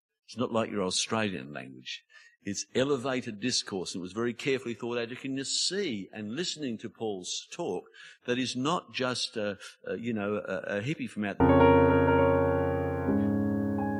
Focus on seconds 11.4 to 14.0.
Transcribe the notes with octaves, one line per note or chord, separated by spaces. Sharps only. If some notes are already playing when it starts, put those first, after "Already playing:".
Already playing: F2 C#3 F3 A#4
C#5
A#4
A#4
A#4
C#5
G#2 G#3 C#4
G#5